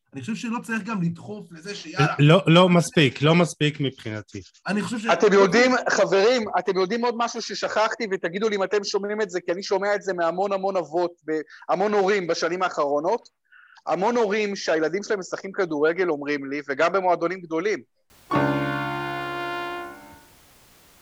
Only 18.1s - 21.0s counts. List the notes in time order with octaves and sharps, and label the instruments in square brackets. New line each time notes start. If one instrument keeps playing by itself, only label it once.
[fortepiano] C#2 D4 C#6 [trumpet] F4